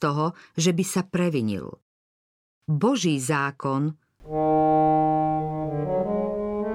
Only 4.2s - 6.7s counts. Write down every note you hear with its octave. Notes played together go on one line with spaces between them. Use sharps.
D#3
D#3
D3
F#3
G3
G#3
G#3
A3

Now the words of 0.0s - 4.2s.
toho, že by sa previnil. Boží zákon